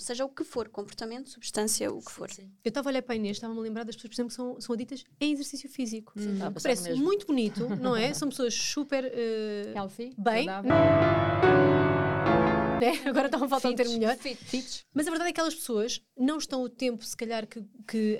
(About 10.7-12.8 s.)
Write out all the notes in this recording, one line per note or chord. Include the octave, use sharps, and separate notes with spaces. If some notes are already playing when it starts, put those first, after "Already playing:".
Already playing: A1 G2 D3 E4
F4
A1 G2 D3 F#3 F#4
C#2 C#3 E3 A3 C#4 F4
F4